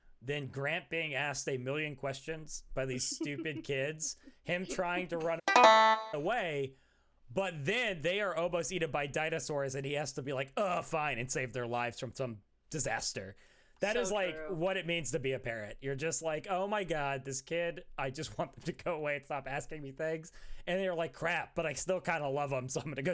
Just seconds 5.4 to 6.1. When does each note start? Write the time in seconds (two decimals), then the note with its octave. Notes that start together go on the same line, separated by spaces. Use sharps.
5.48 G4
5.56 B3
5.64 A3